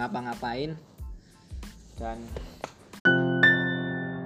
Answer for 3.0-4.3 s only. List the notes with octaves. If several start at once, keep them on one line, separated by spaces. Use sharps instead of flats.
C3 F3 F#6
A6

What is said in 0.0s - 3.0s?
ngapa-ngapain. Dan